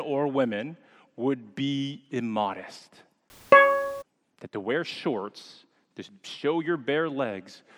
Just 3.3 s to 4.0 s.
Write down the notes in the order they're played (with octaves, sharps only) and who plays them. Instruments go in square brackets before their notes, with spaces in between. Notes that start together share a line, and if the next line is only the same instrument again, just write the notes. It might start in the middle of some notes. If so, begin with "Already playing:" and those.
[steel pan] C#5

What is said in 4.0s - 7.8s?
That to wear shorts, to show your bare legs,